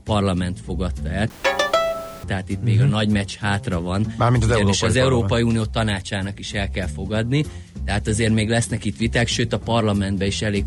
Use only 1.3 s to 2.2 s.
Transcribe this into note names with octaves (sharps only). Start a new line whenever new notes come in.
C#3 G3 C#5
D5
E5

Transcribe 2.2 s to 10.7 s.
tehát itt még a nagy meccs hátra van. Mármint az Európai az Parlament. Európai Unió tanácsának is el kell fogadni, tehát azért még lesznek itt viták, sőt a parlamentben is elég